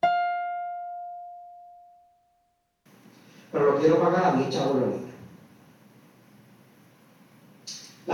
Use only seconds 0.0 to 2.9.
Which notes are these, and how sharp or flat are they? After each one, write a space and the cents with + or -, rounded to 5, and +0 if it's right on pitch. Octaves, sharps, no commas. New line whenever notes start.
F5 +15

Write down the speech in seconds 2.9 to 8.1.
Pero lo quiero pagar a 10 chavos la.